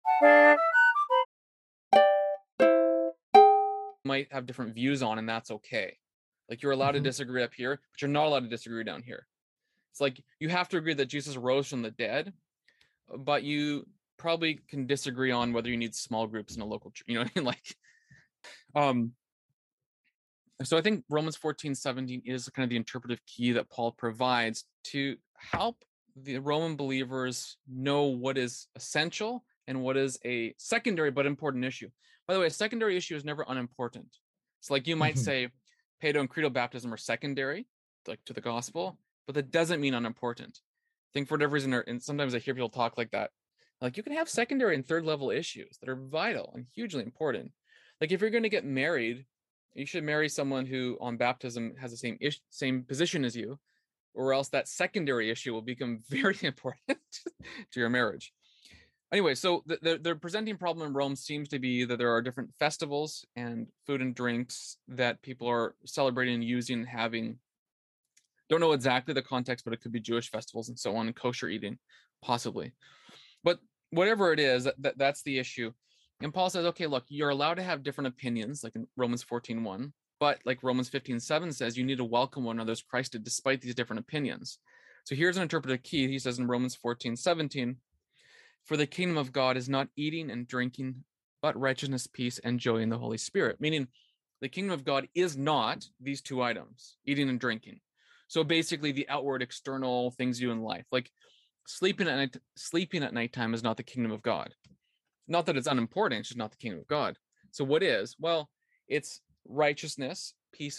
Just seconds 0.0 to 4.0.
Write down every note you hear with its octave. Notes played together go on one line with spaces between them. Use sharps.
F#5 A5
D4 G#4 F5
E5 E6
A#5 F#6
D6
C5 A#5 B5
D5 G5
E4 C5
G#4 G5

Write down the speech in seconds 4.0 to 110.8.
might have different views on and that's okay. Like you're allowed mm-hmm. to disagree up here but you're not allowed to disagree down here. It's like you have to agree that jesus rose from the dead but you probably can disagree on whether you need small groups in a local you know like um so i think romans 14 17 is kind of the interpretive key that paul provides to help the Roman believers know what is essential and what is a secondary but important issue. By the way, a secondary issue is never unimportant. It's like you might mm-hmm. say pedo and credo baptism are secondary, like to the gospel, but that doesn't mean unimportant. I think for whatever reason, or, and sometimes I hear people talk like that. Like you can have secondary and third level issues that are vital and hugely important. Like if you're going to get married, you should marry someone who on baptism has the same ish, same position as you, or else that secondary issue will become very important to your marriage. anyway, so the, the, the presenting problem in Rome seems to be that there are different festivals and food and drinks that people are celebrating using and having. Don't know exactly the context, but it could be Jewish festivals and so on, and kosher eating, possibly. But whatever it is, that, that's the issue. And Paul says, okay, look, you're allowed to have different opinions, like in Romans 14 1. But like Romans 15 7 says, you need to welcome one another as Christ did, despite these different opinions. So here's an interpretive key. He says in Romans 14 17, for the kingdom of God is not eating and drinking, but righteousness, peace, and joy in the Holy Spirit. Meaning, the kingdom of God is not these two items, eating and drinking. So basically, the outward, external things you do in life, like sleeping at night, sleeping at nighttime, is not the kingdom of God. Not that it's unimportant; it's just not the kingdom of God. So what is? Well, it's righteousness, peace,